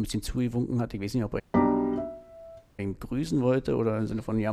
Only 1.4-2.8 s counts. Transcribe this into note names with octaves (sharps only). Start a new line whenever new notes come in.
B1 G3 D4 A#5 D6 B6
E5